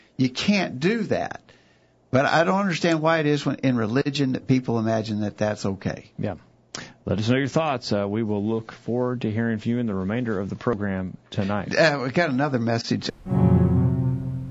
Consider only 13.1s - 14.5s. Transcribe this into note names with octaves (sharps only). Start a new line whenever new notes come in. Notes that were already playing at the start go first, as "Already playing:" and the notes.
F2 A#2 C#3 F#3
C3